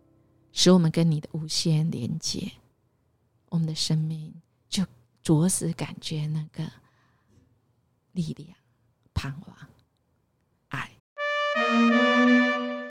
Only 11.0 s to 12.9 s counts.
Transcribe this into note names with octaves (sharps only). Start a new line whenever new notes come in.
D5
A#3 D#5
B3 D5
D5